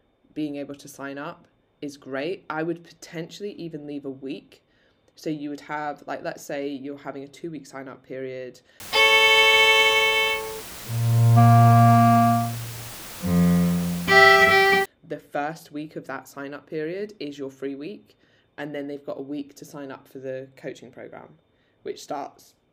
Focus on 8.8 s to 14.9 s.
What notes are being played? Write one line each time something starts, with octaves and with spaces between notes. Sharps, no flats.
A4 C#5
A#2
A#3
F2
G4 E5
G4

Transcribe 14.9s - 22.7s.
The first week of that sign up period is your free week. And then they've got a week to sign up for the coaching program, which starts